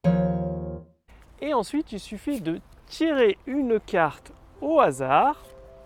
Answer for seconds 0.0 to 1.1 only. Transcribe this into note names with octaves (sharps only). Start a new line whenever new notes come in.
D#2 F3 C#5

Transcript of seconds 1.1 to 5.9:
Et ensuite, il suffit de tirer une carte au hasard.